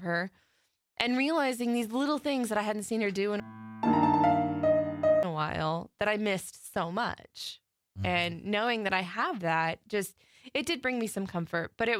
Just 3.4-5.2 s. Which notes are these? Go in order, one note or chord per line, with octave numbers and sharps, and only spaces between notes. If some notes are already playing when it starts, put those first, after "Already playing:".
Already playing: A2
G2 D#3 A#3 A5
A#5
A5
A5
F5
D#5
D#5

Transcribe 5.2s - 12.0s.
a while that I missed so much. Mm-hmm. And knowing that I have that, just, it did bring me some comfort, but it